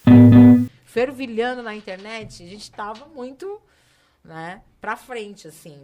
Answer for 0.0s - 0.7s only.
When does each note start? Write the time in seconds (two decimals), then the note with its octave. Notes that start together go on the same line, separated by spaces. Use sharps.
0.07 A2 B3
0.32 B3